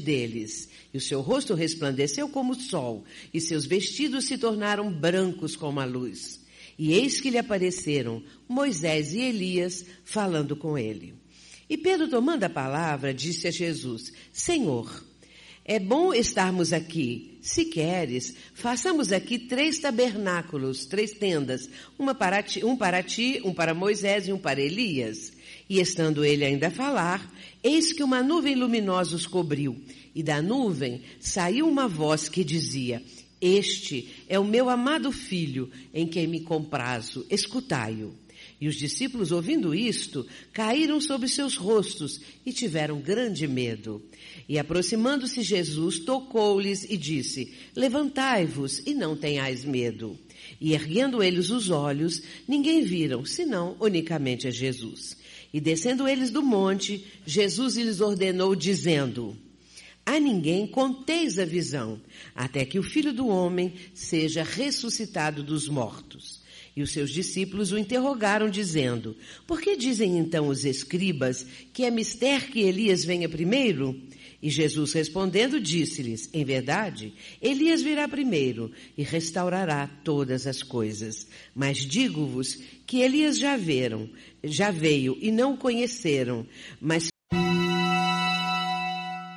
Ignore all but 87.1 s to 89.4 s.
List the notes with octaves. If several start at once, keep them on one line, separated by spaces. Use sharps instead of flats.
F3 F#5 B5 E6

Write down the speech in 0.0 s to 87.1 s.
deles, e o seu rosto resplandeceu como o sol, e seus vestidos se tornaram brancos como a luz. E eis que lhe apareceram Moisés e Elias falando com ele. E Pedro, tomando a palavra, disse a Jesus: Senhor, é bom estarmos aqui. Se queres, façamos aqui três tabernáculos, três tendas, uma para ti, um para ti, um para Moisés e um para Elias. E estando ele ainda a falar, eis que uma nuvem luminosa os cobriu, e da nuvem saiu uma voz que dizia: Este é o meu amado filho, em quem me comprazo, escutai-o. E os discípulos, ouvindo isto, caíram sobre seus rostos e tiveram grande medo. E aproximando-se Jesus, tocou-lhes e disse, levantai-vos e não tenhais medo. E erguendo eles os olhos, ninguém viram, senão unicamente a Jesus. E descendo eles do monte, Jesus lhes ordenou, dizendo, a ninguém conteis a visão, até que o filho do homem seja ressuscitado dos mortos. E os seus discípulos o interrogaram, dizendo: Por que dizem então os escribas que é mister que Elias venha primeiro? E Jesus respondendo disse-lhes: Em verdade, Elias virá primeiro e restaurará todas as coisas. Mas digo-vos que Elias já viram, já veio e não o conheceram, mas